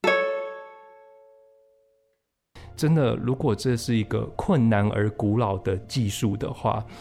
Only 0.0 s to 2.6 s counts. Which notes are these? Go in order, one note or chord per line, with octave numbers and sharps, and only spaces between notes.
A4 C#5